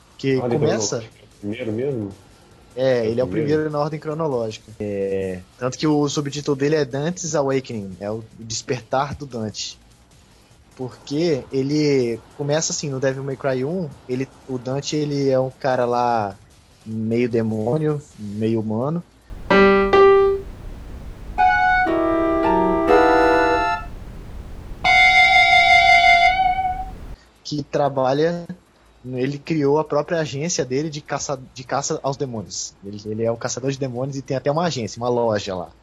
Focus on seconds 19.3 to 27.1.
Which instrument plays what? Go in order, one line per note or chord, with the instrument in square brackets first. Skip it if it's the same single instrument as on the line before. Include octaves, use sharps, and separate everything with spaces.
[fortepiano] G3
G4
[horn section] F#5 [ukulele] G#5
[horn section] E4 G4 [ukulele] F#4 A#4 D#5
[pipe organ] F#3 [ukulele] A#4 A5 A#5
[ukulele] D#4 G#4 F#5 [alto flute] B4 [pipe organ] F5 A5 E6
[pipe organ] F5 [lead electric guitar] F#5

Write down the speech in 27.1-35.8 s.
que trabalha ele criou a própria agência dele de caça, de caça aos demônios. Ele, ele é o caçador de demônios e tem até uma agência, uma loja lá.